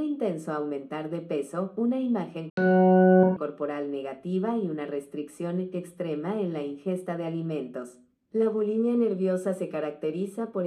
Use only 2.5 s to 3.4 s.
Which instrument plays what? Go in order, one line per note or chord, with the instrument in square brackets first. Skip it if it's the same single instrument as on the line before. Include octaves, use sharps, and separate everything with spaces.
[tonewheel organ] F#3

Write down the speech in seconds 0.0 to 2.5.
intenso a aumentar de peso, una imagen